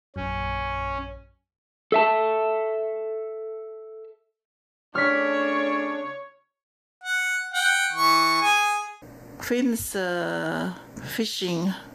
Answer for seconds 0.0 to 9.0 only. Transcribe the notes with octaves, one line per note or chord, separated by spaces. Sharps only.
A#1 F#2 C#4
A4 E5 A5
C#3 A3 D4 C#5 F6 B6
F#5
F#5 G5
E3 C#6
G#4 G#5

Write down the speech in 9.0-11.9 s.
fins uh, fishing,